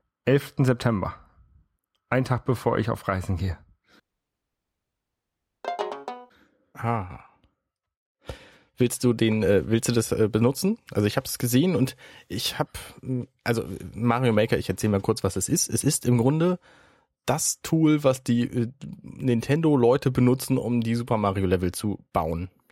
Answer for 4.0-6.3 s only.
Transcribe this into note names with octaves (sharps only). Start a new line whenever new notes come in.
C5 F5
F#3 G#3 G#4
C#3
B3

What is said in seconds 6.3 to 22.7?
Ah. Willst du den, äh, willst du das äh, benutzen? Also ich habe es gesehen und ich habe, also Mario Maker, ich erzähle mal kurz, was es ist. Es ist im Grunde das Tool, was die äh, Nintendo-Leute benutzen, um die Super Mario-Level zu bauen.